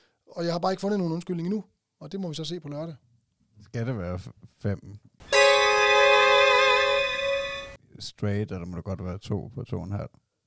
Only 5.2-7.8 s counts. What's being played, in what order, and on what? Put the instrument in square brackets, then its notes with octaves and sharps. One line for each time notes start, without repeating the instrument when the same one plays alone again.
[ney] G#4 [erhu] C5 [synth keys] C#5 B6 D#7 [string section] D#6 A6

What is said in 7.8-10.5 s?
straight, eller må det godt være to på to og en halv?